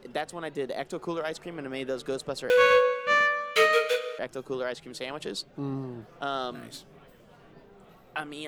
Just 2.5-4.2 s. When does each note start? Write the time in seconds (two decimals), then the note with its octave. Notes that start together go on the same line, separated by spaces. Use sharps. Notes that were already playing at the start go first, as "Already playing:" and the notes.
Already playing: B4
2.58 C#5
3.08 D5
3.56 A4 D#5
3.73 A#4
3.89 B4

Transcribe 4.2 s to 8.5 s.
Ecto Cooler ice cream sandwiches. Um, Nice. I mean,